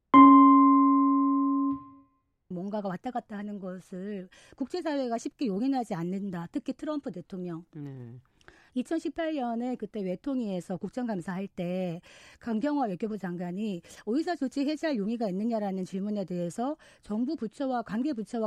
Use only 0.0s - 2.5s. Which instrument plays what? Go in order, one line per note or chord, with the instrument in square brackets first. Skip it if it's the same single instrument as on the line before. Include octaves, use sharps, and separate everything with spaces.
[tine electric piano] C#4 C6